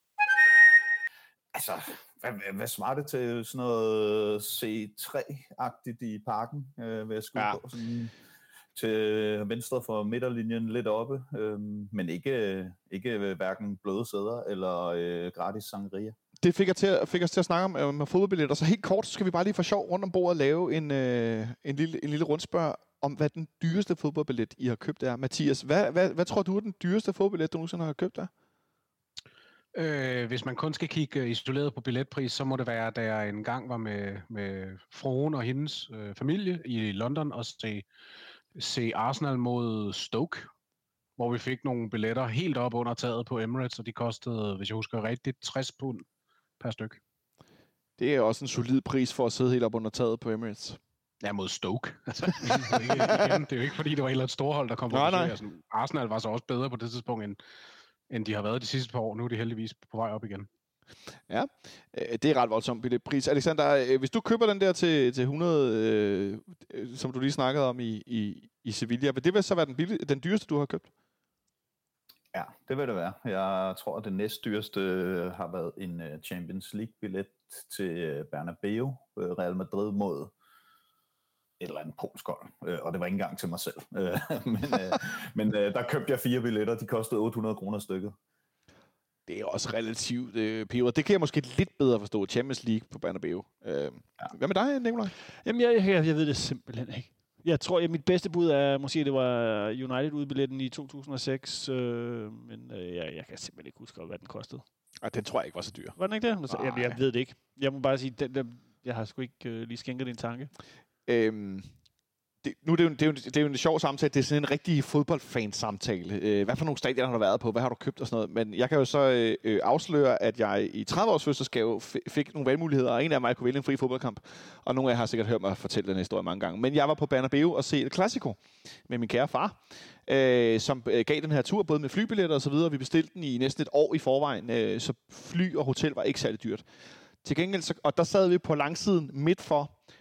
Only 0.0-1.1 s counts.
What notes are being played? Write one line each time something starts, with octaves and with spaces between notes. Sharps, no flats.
G#5
G6
A#6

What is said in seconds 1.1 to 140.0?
altså, hvad, hvad svarer det til sådan noget C3-agtigt i parken, øh, vil jeg skyde ja. på? Sådan til venstre for midterlinjen lidt oppe, øh, men ikke, ikke hverken bløde sæder eller øh, gratis sangria. Det fik, jeg til, fik os til at snakke om øh, med fodboldbilletter. Så helt kort, så skal vi bare lige for sjov rundt om bordet lave en, øh, en, lille, en lille rundspørg om, hvad den dyreste fodboldbillet, I har købt er. Mathias, hvad, hvad, hvad tror du er den dyreste fodboldbillet, du nogensinde har købt er? Øh, hvis man kun skal kigge isoleret på billetpris, så må det være, da jeg engang var med, med fruen og hendes øh, familie i London og se, se Arsenal mod Stoke, hvor vi fik nogle billetter helt op under taget på Emirates, og de kostede, hvis jeg husker rigtigt, 60 pund per styk. Det er også en solid pris for at sidde helt op under taget på Emirates. Ja, mod Stoke. Altså, det, er ikke, igen, det er jo ikke, fordi det var et eller andet storhold, der kom på nej, nej. Altså, Arsenal var så også bedre på det tidspunkt, end, end de har været de sidste par år. Nu er de heldigvis på vej op igen. Ja, øh, det er ret voldsomt billetpris. Alexander, øh, hvis du køber den der til, til 100, øh, som du lige snakkede om i, i, i Sevilla, vil det så være den, billig, den dyreste, du har købt? Ja, det vil det være. Jeg tror, at det næstdyreste har været en Champions League-billet til Bernabeu, Real Madrid mod et eller andet polsk hold, øh, og det var ikke engang til mig selv. Øh, men øh, men øh, der købte jeg fire billetter, de kostede 800 kroner stykket. Det er også relativt øh, peber. Det kan jeg måske lidt bedre forstå. Champions League på Bernabeu. Øh, ja. Hvad med dig, Nicolaj? Jamen, jeg, jeg, jeg ved det simpelthen ikke. Jeg tror, at mit bedste bud er, måske det var United-udbilletten i 2006, øh, men øh, jeg, jeg kan simpelthen ikke huske, hvad den kostede. Og den tror jeg ikke var så dyr. Var den ikke det? Jamen, jeg ved det ikke. Jeg må bare sige, den, den, jeg har sgu ikke øh, lige skænket din tanke. Øhm, det, nu er det, jo, det, er jo, det er jo en sjov samtale. Det er sådan en rigtig fodboldfan-samtale. Øh, hvad for nogle stadioner har du været på? Hvad har du købt og sådan noget? Men jeg kan jo så øh, øh afsløre, at jeg i 30 års fødselsdagsgave fik nogle valgmuligheder, og en af dem at kunne vælge en fri fodboldkamp. Og nogle af jer har sikkert hørt mig fortælle den historie mange gange. Men jeg var på Bernabeu og se et klassiko med min kære far, øh, som øh, gav den her tur, både med flybilletter og så videre. Vi bestilte den i næsten et år i forvejen, øh, så fly og hotel var ikke særlig dyrt. Til gengæld, så, og der sad vi på langsiden midt for,